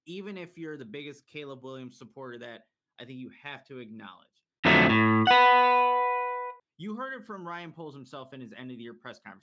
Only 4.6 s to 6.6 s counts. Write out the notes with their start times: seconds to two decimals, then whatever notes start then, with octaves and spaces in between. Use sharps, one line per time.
4.65 F2 D3 F3 F#3 A3 D#4
4.89 A2
5.27 B4 F#5